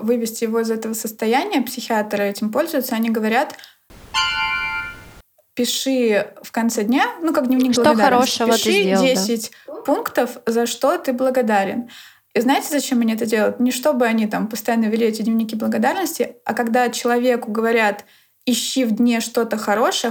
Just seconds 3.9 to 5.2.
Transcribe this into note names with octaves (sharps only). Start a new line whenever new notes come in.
A5 C6 F6 F#6 C7 D7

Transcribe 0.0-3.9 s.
вывести его из этого состояния, психиатры этим пользуются, они говорят,